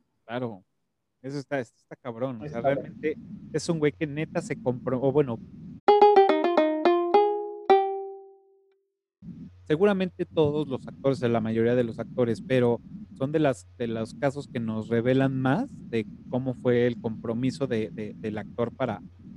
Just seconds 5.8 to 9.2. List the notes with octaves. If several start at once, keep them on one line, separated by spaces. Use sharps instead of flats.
G#4
G#4
G4
D#4
F4
D#4
F4
G#4
G4